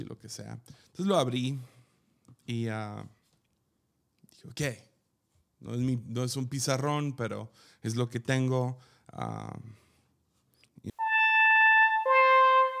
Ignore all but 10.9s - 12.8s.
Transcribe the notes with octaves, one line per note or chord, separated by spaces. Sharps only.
A5
C5